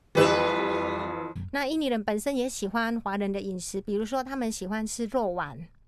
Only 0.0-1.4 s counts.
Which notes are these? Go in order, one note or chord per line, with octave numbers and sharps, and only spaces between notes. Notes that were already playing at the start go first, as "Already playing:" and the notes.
F2 E3 G3 B4 E5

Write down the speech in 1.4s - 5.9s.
那印尼人本身也喜欢华人的饮食，比如说他们喜欢吃肉丸